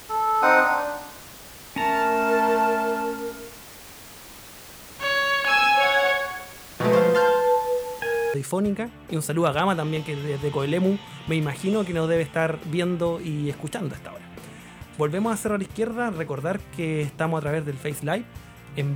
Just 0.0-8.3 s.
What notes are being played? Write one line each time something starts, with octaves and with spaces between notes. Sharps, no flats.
A4
C4 D#4 F#5 D#6
D4
A3 C#4 A#4 A5 A#5
C#5
G#5 E6 G#6
C#5 F#5
B2 F3 G#3 A3 D#4 B4 C#6
C5 F5
A5 C6 F6 G6
A#4 G#5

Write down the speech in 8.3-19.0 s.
difónica. Y un saludo a Gama también que desde Coelemu me imagino que nos debe estar viendo y escuchando a esta hora. Volvemos a Cerro a la Izquierda, recordar que estamos a través del Face Live en